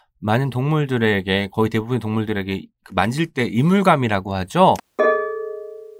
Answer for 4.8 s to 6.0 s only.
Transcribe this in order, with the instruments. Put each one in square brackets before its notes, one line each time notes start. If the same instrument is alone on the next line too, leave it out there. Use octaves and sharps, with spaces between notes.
[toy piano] G#4 A4 D#5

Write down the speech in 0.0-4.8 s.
많은 동물들에게 거의 대부분의 동물들에게 그 만질 때 이물감이라고 하죠.